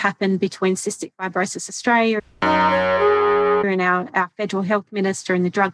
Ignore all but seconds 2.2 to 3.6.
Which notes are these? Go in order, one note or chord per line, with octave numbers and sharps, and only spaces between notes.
F#2 D#4
C#5
G#4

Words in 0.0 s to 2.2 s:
happened between Cystic Fibrosis Australia